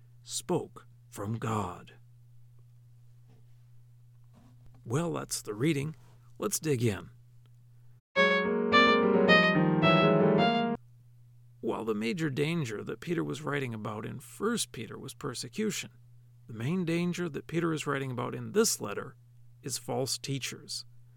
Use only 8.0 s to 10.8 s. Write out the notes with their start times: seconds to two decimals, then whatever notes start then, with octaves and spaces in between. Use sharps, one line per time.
8.16 F#3 G#3 C#5
8.44 G#3 A#3
8.72 A#3 C4 D5
8.86 G#3 A#3
9.03 G3
9.13 F#3 G#3
9.27 F3 G3 D#5
9.55 D#3 F3
9.82 E3 F#3 E5
10.01 F#3 G#3
10.20 G3 A3
10.38 G#3 A#3 F5